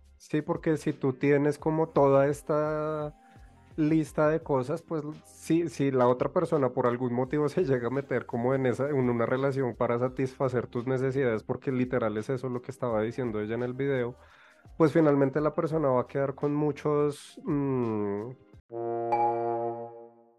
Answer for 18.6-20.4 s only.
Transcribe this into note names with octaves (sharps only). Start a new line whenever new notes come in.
A#2
G#5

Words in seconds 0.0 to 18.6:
Sí, porque si tú tienes como toda esta lista de cosas, pues si, si la otra persona por algún motivo se llega a meter como en, esa, en una relación para satisfacer tus necesidades, porque literal es eso lo que estaba diciendo ella en el video, pues finalmente la persona va a quedar con muchos, mm,